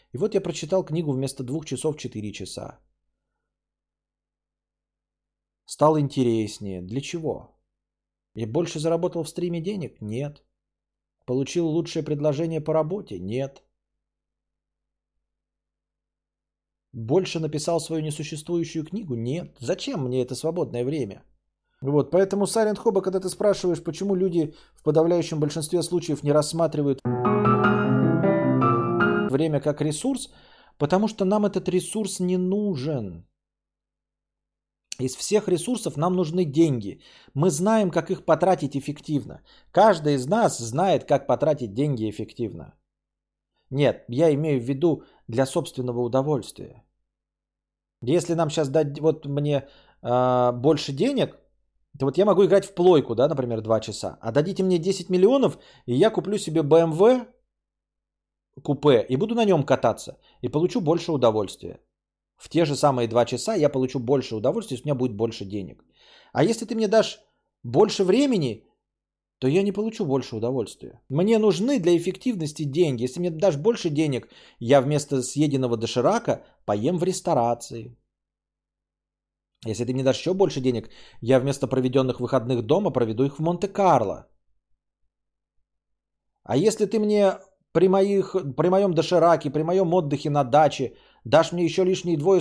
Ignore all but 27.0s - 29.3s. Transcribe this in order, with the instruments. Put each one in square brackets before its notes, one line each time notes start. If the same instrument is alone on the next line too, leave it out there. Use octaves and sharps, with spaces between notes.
[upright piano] B2
G#3 C#6 D#6
B2 D6 E6
G#3 D#6 F6
C3
E3
G3
C3
A#2 D6 E6
F3
G#3 D#6 F6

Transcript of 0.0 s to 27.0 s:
И вот я прочитал книгу вместо 2 часов 4 часа. Стал интереснее. Для чего? И больше заработал в стриме денег? Нет. Получил лучшее предложение по работе? Нет. Больше написал свою несуществующую книгу? Нет. Зачем мне это свободное время? Вот, поэтому Silent Хоба, когда ты спрашиваешь, почему люди в подавляющем большинстве случаев не рассматривают